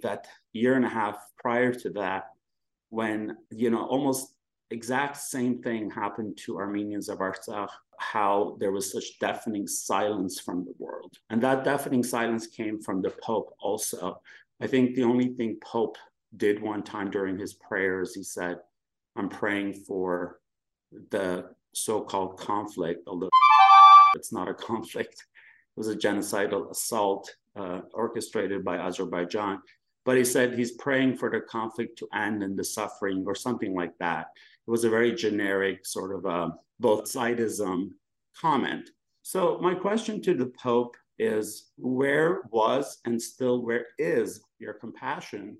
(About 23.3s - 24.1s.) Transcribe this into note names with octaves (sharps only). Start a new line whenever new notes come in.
C6
D6
A5
G5
D6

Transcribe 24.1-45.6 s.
it's not a conflict. It was a genocidal assault uh, orchestrated by Azerbaijan. But he said he's praying for the conflict to end and the suffering or something like that. It was a very generic sort of uh, both sidism comment. So, my question to the Pope is where was and still where is your compassion